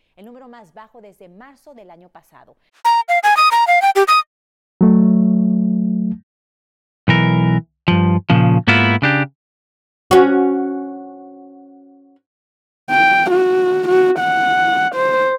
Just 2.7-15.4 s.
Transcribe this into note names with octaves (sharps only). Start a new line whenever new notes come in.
A#5
F5
G#5
D#6
A#5
F5
G5
G4
D#6
F#3 A3
B1 E3 A#4
G2 F3
A#2 C#3 F3
G#2 A#3 B3 E4 F4
C#3 D4 G4
C#4 F#4
G5
F#4
F#4
F#5
C5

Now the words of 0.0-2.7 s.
el número más bajo desde marzo del año pasado.